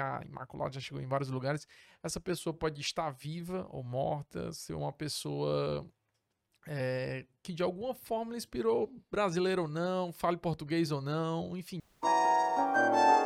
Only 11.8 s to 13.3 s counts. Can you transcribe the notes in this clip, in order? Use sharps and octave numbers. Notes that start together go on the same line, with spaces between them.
E3 F#3 G#5 A#5
A#4
C#4 G5 D6
A#2 D#3 G6
F#4 A4 A5
F#4 G#4 A#4